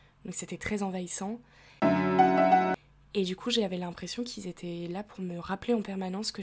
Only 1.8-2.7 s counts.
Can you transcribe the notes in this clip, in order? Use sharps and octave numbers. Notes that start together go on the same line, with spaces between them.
F#2 D3 F#3 E5
F#5
E5
F#5